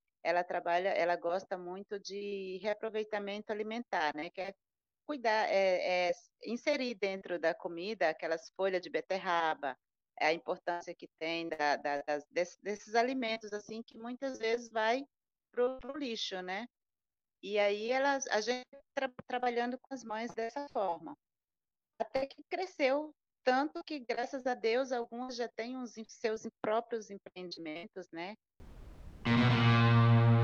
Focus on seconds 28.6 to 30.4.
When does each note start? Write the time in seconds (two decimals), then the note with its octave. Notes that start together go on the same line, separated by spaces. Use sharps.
29.27 A#2
29.37 B2
29.50 A#2